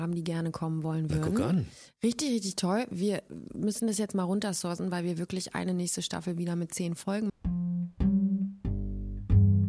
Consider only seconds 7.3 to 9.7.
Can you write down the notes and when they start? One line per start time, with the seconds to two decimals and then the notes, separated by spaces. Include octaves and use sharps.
7.45 F3
8.00 F#3 G3
8.65 G1
9.30 E2 G2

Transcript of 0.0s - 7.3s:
haben, die gerne kommen wollen Na, würden. guck an. Richtig, richtig toll. Wir müssen das jetzt mal runtersourcen, weil wir wirklich eine nächste Staffel wieder mit zehn Folgen